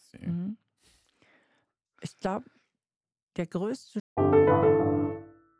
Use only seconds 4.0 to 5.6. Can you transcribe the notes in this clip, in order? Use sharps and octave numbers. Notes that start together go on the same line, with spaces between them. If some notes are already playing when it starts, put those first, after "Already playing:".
G1 F2 D3 G4
A4
A1 G2 D3 B4
A4
A1 G2 D3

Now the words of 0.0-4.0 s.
es die? Mhm. Ich glaube, der größte